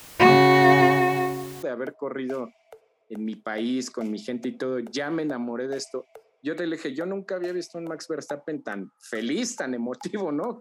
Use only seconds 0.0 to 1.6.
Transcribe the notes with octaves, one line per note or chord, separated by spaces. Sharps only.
C#3 F#4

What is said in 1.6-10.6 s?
De haber corrido en mi país, con mi gente y todo, ya me enamoré de esto yo te dije, yo nunca había visto un Max Verstappen tan feliz, tan emotivo, ¿no?